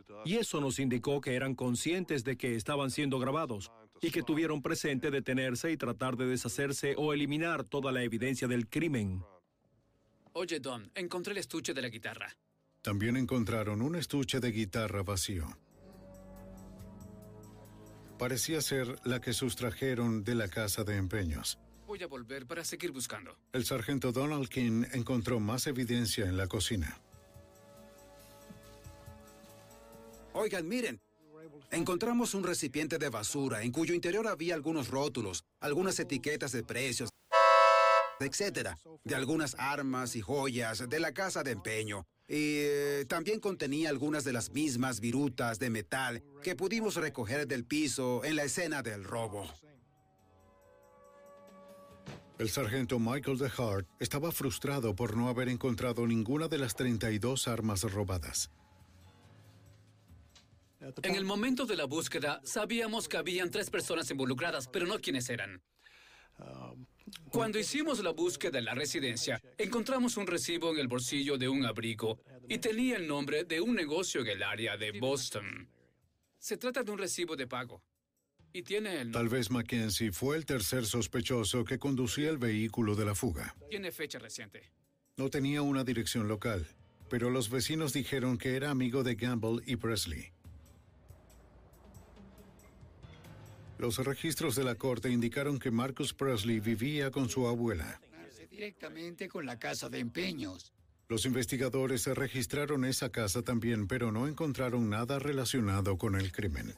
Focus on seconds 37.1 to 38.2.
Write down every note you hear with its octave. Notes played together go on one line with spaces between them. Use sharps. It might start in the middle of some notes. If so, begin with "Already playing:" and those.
C5 C#5 E5 A5 B5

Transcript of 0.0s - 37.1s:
Y eso nos indicó que eran conscientes de que estaban siendo grabados y que tuvieron presente detenerse y tratar de deshacerse o eliminar toda la evidencia del crimen. Oye, Dom, encontré el estuche de la guitarra. También encontraron un estuche de guitarra vacío. Parecía ser la que sustrajeron de la casa de empeños. Voy a volver para seguir buscando. El sargento Donald King encontró más evidencia en la cocina. Oigan, miren. Encontramos un recipiente de basura en cuyo interior había algunos rótulos, algunas etiquetas de precios,